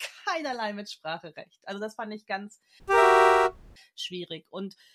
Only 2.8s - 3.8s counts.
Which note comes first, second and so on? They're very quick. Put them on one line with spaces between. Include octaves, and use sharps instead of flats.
G4 A#4 E5 F#4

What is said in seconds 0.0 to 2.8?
keinerlei Mitspracherecht. Also das fand ich ganz